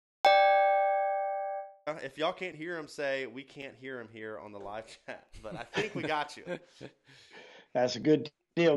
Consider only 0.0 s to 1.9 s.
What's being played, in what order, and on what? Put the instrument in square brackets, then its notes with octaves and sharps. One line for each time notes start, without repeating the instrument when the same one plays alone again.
[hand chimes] D5 G5